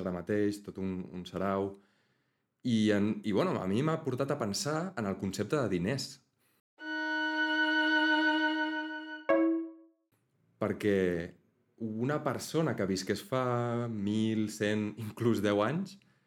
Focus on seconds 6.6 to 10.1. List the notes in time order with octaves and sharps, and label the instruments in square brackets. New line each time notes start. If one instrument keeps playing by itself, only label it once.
[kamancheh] D#4 F#6
[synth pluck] E4 C#5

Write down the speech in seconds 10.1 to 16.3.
perquè una persona que visqués fa 1.100, inclús 10 anys,